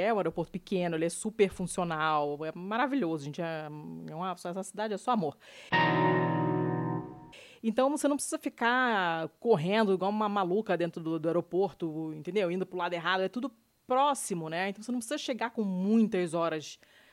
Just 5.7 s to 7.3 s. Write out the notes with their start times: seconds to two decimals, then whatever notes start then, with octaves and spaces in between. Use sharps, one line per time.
5.72 B1 D3 E3 F#3 D#4 A#5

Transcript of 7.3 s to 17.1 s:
Então você não precisa ficar correndo igual uma maluca dentro do, do aeroporto, entendeu? Indo pro lado errado, é tudo próximo, né? Então você não precisa chegar com muitas horas